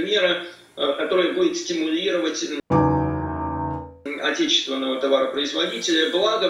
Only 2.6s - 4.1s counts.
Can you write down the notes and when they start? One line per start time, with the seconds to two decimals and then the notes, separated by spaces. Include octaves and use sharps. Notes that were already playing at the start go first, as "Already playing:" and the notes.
2.70 F#1 E2 F#3 D#4 G#5 D6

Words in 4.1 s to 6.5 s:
отечественного товаропроизводителя. Благо,